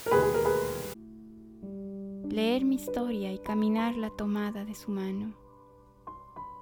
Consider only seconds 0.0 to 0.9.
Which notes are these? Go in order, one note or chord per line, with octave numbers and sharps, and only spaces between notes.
A#4
E1 D#2 D#3 G#4 B4
G#4
A#4
G#4 B4
G3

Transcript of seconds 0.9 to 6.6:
Leer mi historia y caminar la tomada de su mano.